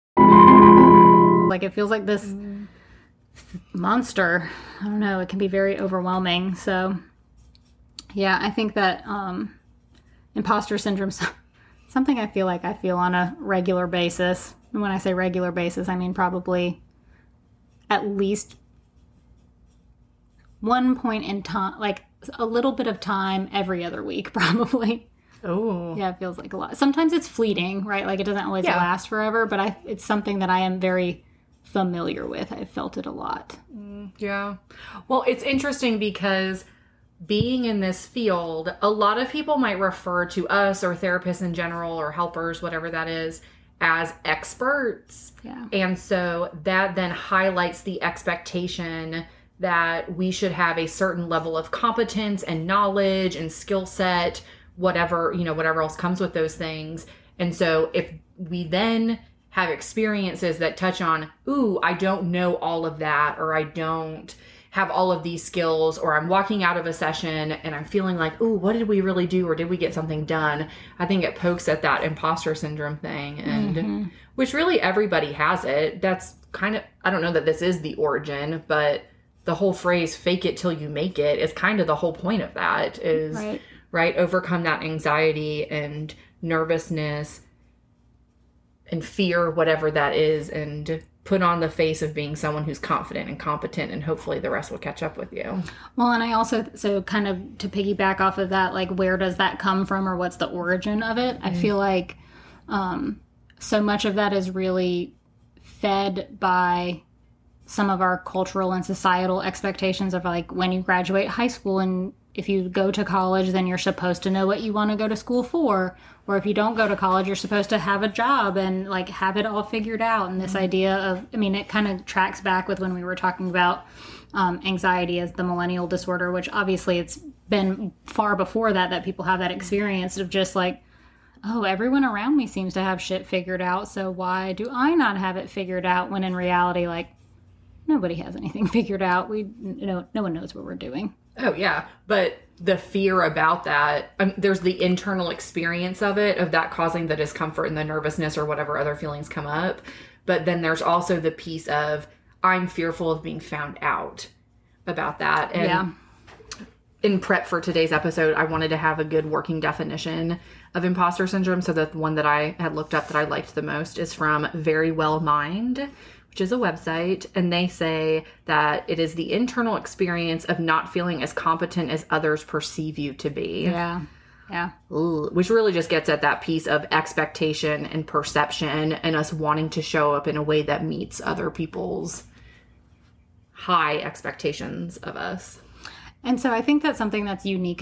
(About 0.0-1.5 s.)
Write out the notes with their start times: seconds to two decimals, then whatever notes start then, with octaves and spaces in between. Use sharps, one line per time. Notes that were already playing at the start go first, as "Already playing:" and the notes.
0.17 C3 F3 G#3 B5
0.32 C6
0.47 C3 F3 G#3 C6
0.62 B5
0.78 C3 F3 G#3 B5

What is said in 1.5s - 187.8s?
Like it feels like this mm. Monster. I don't know. It can be very overwhelming. So, yeah, I think that um, imposter syndrome something I feel like I feel on a regular basis. And when I say regular basis, I mean probably at least one point in time, like a little bit of time every other week, probably. Oh. Yeah, it feels like a lot. Sometimes it's fleeting, right? Like it doesn't always Yeah. last forever, but I it's something that I am very familiar with. I've felt it a lot. Mm, yeah. Well, it's interesting because being in this field, a lot of people might refer to us or therapists in general or helpers, whatever that is, as experts. Yeah. And so that then highlights the expectation that we should have a certain level of competence and knowledge and skill set, whatever, you know, whatever else comes with those things. And so if we then have experiences that touch on, ooh, I don't know all of that, or I don't have all of these skills, or I'm walking out of a session and I'm feeling like, ooh, what did we really do, or did we get something done? I think it pokes at that imposter syndrome thing, and mm-hmm. which really everybody has it. That's kind of, I don't know that this is the origin, but the whole phrase fake it till you make it is kind of the whole point of that is Right. right overcome that anxiety and nervousness and fear whatever that is and put on the face of being someone who's confident and competent and hopefully the rest will catch up with you. Well, and I also so kind of to piggyback off of that, like where does that come from or what's the origin of it? I feel like um, so much of that is really fed by some of our cultural and societal expectations of like when you graduate high school and if you go to college then you're supposed to know what you want to go to school for. Or if you don't go to college you're supposed to have a job and like have it all figured out. And this idea of i mean it kind of tracks back with when we were talking about um, anxiety as the millennial disorder which obviously it's been far before that that people have that experience of just like oh everyone around me seems to have shit figured out so why do i not have it figured out? When in reality like nobody has anything figured out. We you know no one knows what we're doing Oh yeah, but the fear about that, um, there's the internal experience of it, of that causing the discomfort and the nervousness or whatever other feelings come up. But then there's also the piece of I'm fearful of being found out about that. And yeah in prep for today's episode, I wanted to have a good working definition of imposter syndrome. So the one that I had looked up that I liked the most is from Verywell Mind, which is a website, and they say that it is the internal experience of not feeling as competent as others perceive you to be. yeah yeah Ooh, which really just gets at that piece of expectation and perception and us wanting to show up in a way that meets other people's high expectations of us. And so I think that's something that's unique